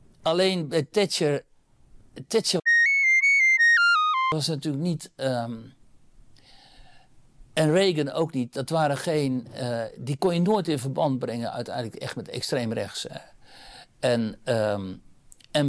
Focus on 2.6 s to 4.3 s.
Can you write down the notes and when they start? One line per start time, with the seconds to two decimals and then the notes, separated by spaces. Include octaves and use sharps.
2.66 A#6
2.86 C#7
3.04 C7
3.22 C#7
3.40 C7
3.59 A#6
3.77 F6
3.95 D#6
4.14 C6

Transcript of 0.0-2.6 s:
Alleen bij Thatcher, Thatcher